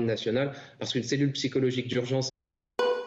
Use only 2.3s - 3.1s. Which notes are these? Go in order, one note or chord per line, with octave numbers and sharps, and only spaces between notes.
B4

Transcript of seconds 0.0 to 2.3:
nationale parce qu'une cellule psychologique d'urgence